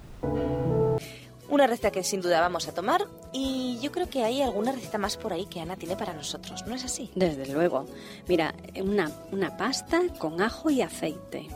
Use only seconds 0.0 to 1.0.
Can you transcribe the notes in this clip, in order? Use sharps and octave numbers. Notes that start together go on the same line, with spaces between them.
D2 B4
C3 B4
E3
A4